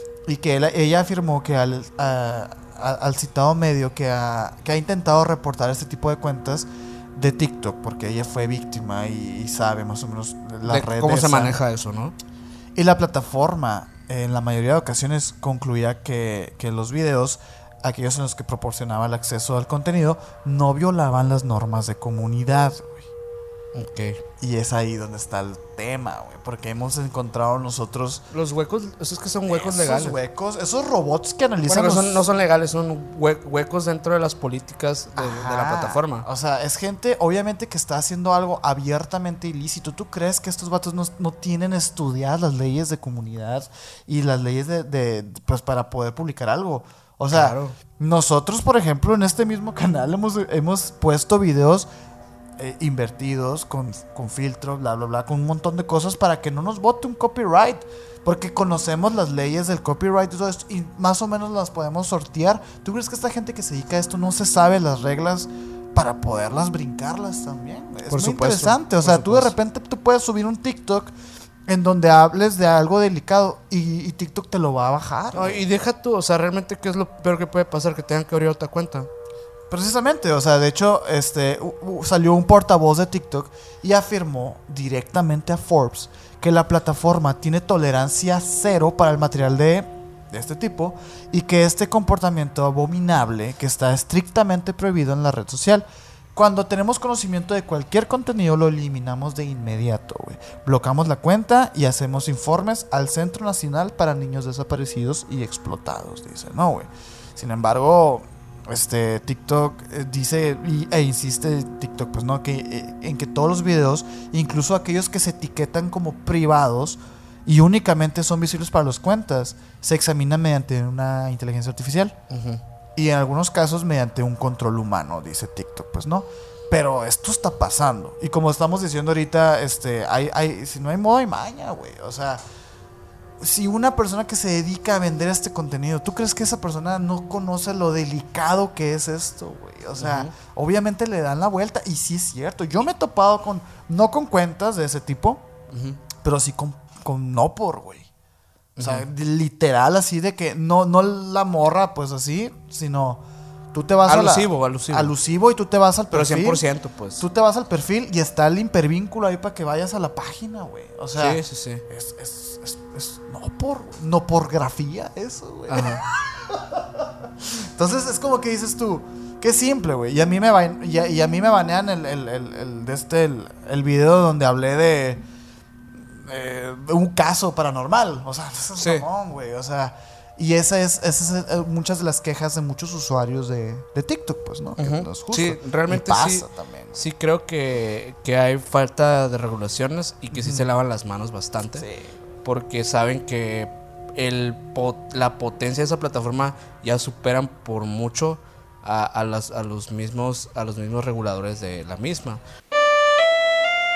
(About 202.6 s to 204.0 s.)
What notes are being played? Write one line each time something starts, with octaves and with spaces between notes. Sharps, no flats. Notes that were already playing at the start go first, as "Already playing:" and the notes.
D5
E5
F5